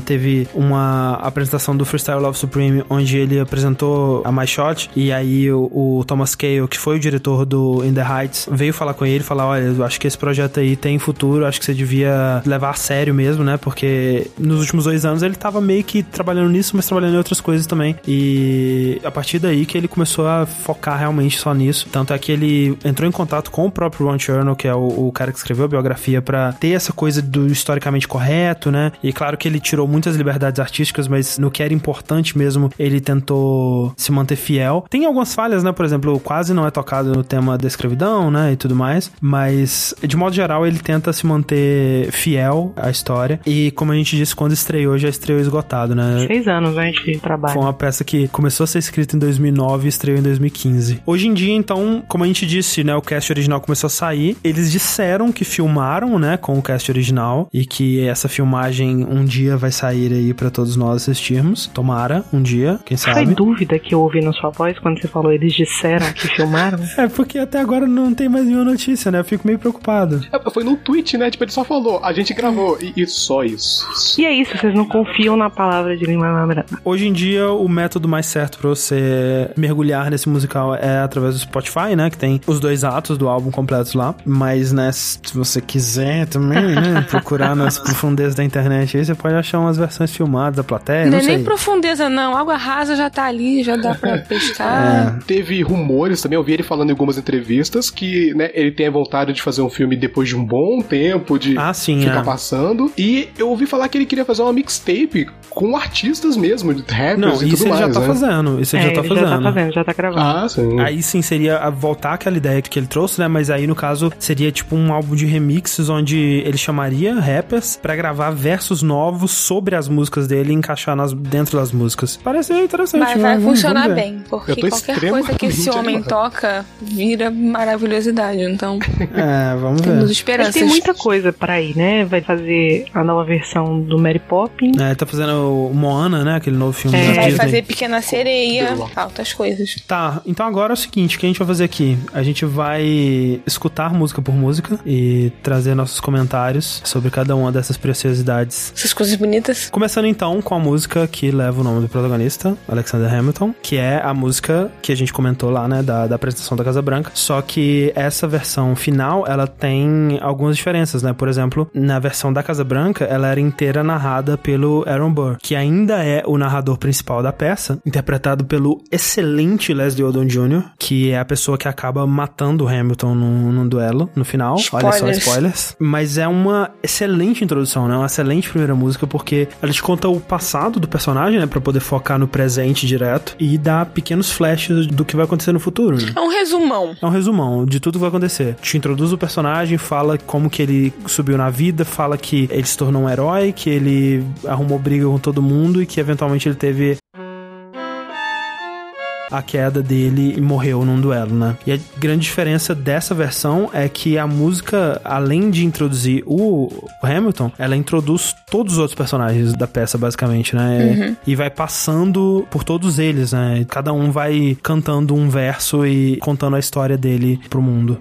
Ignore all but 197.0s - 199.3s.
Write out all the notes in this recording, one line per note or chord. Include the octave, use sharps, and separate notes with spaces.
F#3
C4 E4
D#4 A5
F4
C#5 F5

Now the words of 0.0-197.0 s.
Teve uma apresentação do Freestyle Love Supreme, onde ele apresentou a My Shot. E aí o, o Thomas Cale, que foi o diretor do In The Heights, veio falar com ele falar: olha, eu acho que esse projeto aí tem futuro, acho que você devia levar a sério mesmo, né? Porque nos últimos dois anos ele tava meio que trabalhando nisso, mas trabalhando em outras coisas também. E a partir daí que ele começou a focar realmente só nisso. Tanto é que ele entrou em contato com o próprio Ron Chernow, que é o, o cara que escreveu a biografia, pra ter essa coisa do historicamente correto, né? E claro que ele tirou muitas liberdades artísticas, mas no que era importante mesmo, ele tentou se manter fiel. Tem algumas falhas, né? Por exemplo, quase não é tocado no tema da escravidão, né? E tudo mais. Mas, de modo geral, ele tenta se manter fiel à história. E, como a gente disse, quando estreou, já estreou esgotado, né? Seis anos né, de trabalho. Foi uma peça que começou a ser escrita em 2009 e estreou em 2015. Hoje em dia, então, como a gente disse, né, o cast original começou a sair. Eles disseram que filmaram, né, com o cast original e que essa filmagem um dia vai sair aí pra todos nós assistirmos. Tomara, um dia, quem Foi sabe. dúvida que eu ouvi na sua voz quando você falou eles disseram que filmaram? É, porque até agora não tem mais nenhuma notícia, né? Eu fico meio preocupado. É, Foi no tweet, né? Tipo, ele só falou, a gente gravou, e, e só isso. E é isso, vocês não confiam na palavra de Lima Miranda. Hoje em dia, o método mais certo pra você mergulhar nesse musical é através do Spotify, né? Que tem os dois atos do álbum completos lá. Mas, né, se você quiser também, né? Procurar nas profundezas da internet aí, você pode achar umas versões filmadas da plateia, não não, é sei. nem profundeza, não. Água rasa já tá ali, já dá pra pescar. Teve rumores também, eu vi ele falando em algumas entrevistas que, né, ele tem a vontade de fazer um filme depois de um bom tempo, de Ah, sim, ficar é. passando. E eu ouvi falar que ele queria fazer uma mixtape com artistas mesmo, de rappers Não, e isso tudo ele já mais, tá né? fazendo. Isso ele é, já tá ele fazendo. já tá fazendo, já tá gravando. Ah, sim. Aí sim seria a- voltar aquela ideia que ele trouxe, né? Mas aí no caso seria tipo um álbum de remixes onde ele chamaria rappers pra gravar versos novos sobre as músicas dele e encaixar nas, dentro das músicas. Parece interessante. Mas né? vai Vamos- funcionar vamos bem, porque qualquer coisa que esse homem animado. toca vira maravilhosidade. Então, É, vamos temos ver. Ele esperanças. Tem muita coisa pra ir, né? Vai fazer a nova versão do Mary Poppins. É, tá fazendo o Moana, né? Aquele novo filme É. da Vai Disney. fazer Pequena Sereia, altas coisas. Tá, então agora é o seguinte, o que a gente vai fazer aqui? A gente vai escutar música por música e trazer nossos comentários sobre cada uma dessas preciosidades. Essas coisas bonitas. Começando então com a música que leva o nome do protagonista, Alexander Hamilton, que é a música que a gente comentou lá, né, da, da apresentação da Casa Branca. Só que essa versão final, ela tem algumas diferenças, né? Por exemplo, na versão da Casa Branca, ela era inteira narrada pelo Aaron Burr, que ainda é o narrador principal da peça, interpretado pelo excelente Leslie Odom Jr., que é a pessoa que acaba matando o Hamilton num, num duelo no final. Olha só, Spoilers. spoilers. Mas é uma excelente introdução, né? Uma excelente primeira música, porque ela te conta o passado do personagem, né? Pra poder focar no presente direto e dá pequenos flashes do que vai acontecer no futuro, né? É um resumão. É um resumão de tudo que vai acontecer. Te introduz o personagem, fala como que ele subiu na vida, fala que ele se tornou um herói, que ele arrumou briga com todo mundo e que eventualmente ele teve